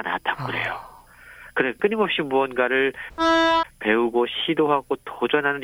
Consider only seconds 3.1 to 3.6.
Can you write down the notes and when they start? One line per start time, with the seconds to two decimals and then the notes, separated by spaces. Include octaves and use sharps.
3.20 E4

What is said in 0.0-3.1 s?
나왔다고 아. 그래요. 그래 끊임없이 무언가를